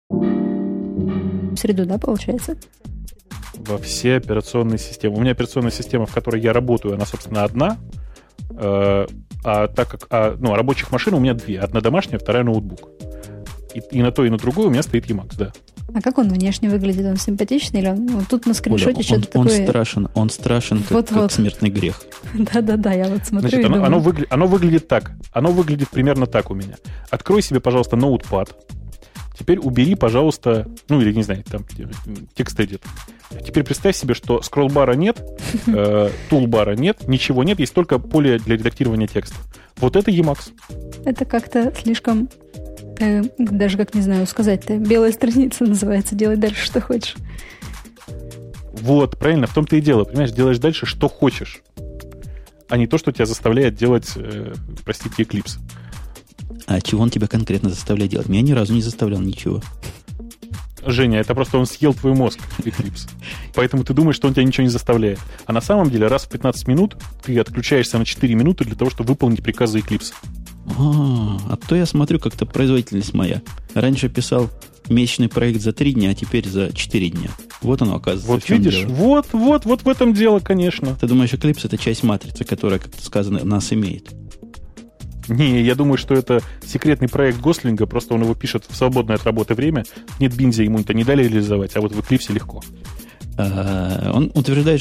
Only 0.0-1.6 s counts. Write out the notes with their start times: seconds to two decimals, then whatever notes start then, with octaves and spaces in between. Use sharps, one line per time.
0.10 E3 G3 A#3 D4 F4
0.96 F#2 D#3 G3